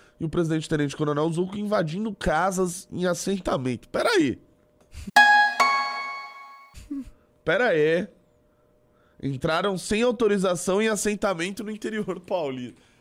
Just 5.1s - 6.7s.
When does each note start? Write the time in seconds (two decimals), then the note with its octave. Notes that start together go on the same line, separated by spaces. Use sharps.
5.16 G#5
5.60 C#6